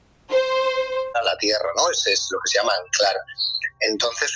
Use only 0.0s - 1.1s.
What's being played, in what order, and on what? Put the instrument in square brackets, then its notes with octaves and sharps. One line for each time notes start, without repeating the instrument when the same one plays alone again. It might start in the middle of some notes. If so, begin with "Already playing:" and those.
[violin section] C5